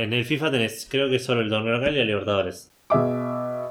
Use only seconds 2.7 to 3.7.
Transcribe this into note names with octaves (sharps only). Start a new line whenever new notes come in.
B2 G#4 E5 D6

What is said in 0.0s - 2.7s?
en el FIFA tenés, creo que solo el torneo local y la Libertadores.